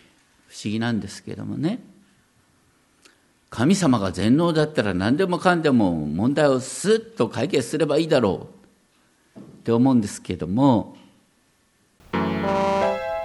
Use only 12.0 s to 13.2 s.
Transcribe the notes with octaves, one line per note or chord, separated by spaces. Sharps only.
F#2 E3 A3
G3
C5 E5 G#5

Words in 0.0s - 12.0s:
不思議なんですけどもね。神様が全能だったら何でもかんでも問題をスッと解決すればいいだろうって思うんですけども